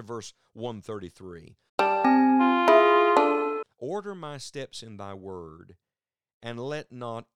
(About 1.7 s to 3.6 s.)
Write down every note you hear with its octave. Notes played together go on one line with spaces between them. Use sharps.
G3 A5
C4 G#5
F4
E4 G#4
D4 A4